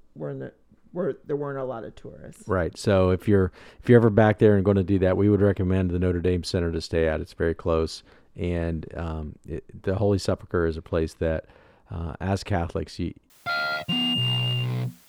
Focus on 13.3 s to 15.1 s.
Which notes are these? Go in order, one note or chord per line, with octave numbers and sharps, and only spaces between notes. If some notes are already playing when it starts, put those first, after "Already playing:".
D#5 F5 F6
F3 B3 F7
B1